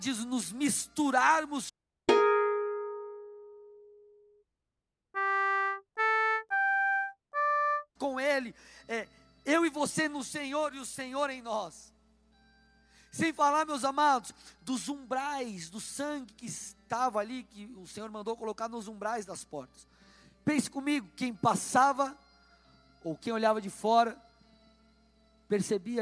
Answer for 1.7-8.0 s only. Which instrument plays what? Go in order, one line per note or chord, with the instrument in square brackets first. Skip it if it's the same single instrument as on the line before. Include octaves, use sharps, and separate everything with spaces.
[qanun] G#4 A#4
[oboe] G4
A4
G5
D5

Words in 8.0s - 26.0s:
com Ele. É, eu e você no Senhor e o Senhor em nós. Sem falar, meus amados, dos umbrais, do sangue que estava ali, que o Senhor mandou colocar nos umbrais das portas. Pense comigo, quem passava, ou quem olhava de fora, percebia